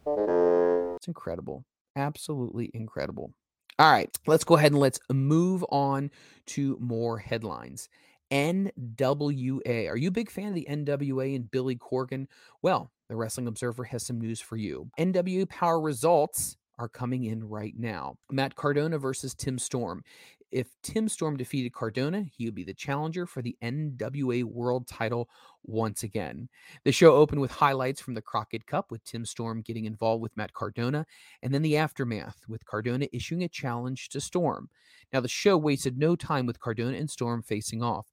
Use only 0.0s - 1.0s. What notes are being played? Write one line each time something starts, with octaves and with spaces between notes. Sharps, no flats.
D3
G#2
F2